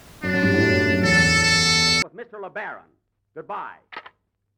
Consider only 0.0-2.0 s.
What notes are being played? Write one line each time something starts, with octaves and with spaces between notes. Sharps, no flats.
F#2 D4
F#2
G2
A2
F#2
F#2
E2 A4
A4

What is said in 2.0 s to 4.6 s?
with Mr. LeBaron. Goodbye.